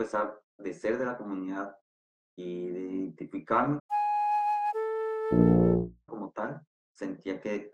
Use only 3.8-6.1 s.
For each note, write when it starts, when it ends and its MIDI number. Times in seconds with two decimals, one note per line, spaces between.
3.91 4.71 80
4.74 5.74 69
5.32 5.81 34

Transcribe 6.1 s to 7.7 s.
como tal, sentía que